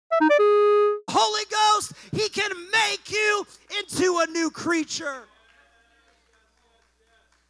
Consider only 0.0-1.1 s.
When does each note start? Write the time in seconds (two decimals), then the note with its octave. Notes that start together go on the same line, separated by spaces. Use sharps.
0.12 E5
0.21 D#4
0.30 D5
0.39 G#4